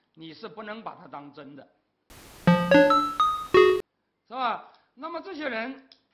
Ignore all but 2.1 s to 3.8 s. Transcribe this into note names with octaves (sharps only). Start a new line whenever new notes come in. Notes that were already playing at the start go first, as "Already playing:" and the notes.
F3
D4 C#5
E6
D#6
F#4 G#4